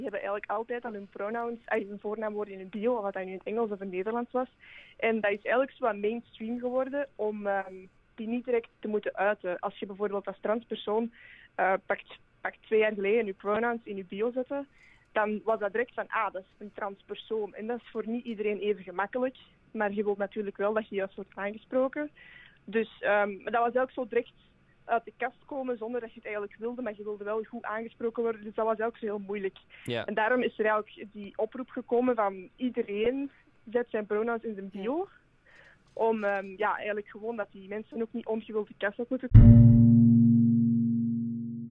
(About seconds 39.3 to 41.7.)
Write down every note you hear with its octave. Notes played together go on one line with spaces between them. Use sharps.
A#2 C#3